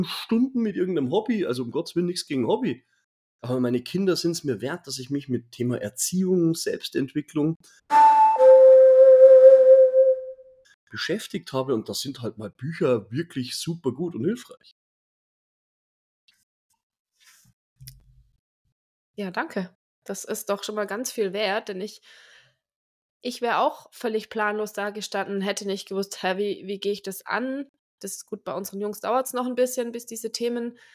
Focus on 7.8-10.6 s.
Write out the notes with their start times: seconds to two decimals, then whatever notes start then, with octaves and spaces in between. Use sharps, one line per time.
7.92 A5
8.38 C5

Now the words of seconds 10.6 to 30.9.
beschäftigt habe. Und da sind halt mal Bücher wirklich super gut und hilfreich. Ja, danke. Das ist doch schon mal ganz viel wert, denn ich, ich wäre auch völlig planlos da gestanden, hätte nicht gewusst, hä, wie, wie gehe ich das an? Das ist gut, bei unseren Jungs dauert es noch ein bisschen, bis diese Themen